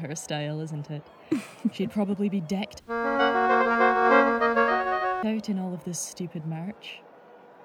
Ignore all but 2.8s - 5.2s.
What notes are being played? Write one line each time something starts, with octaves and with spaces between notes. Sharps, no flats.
A#3
C#4
A#3 F#5
F#4
A#3 C5
C5
A#3 A#4
F#4 C5
A#3
C#4 C5
A#3
A#3 D#5
A#3 C#5
F#4 D#5
C#5
F#4
D#5
F#4 C#5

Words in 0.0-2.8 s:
her style, isn't it? She'd probably be decked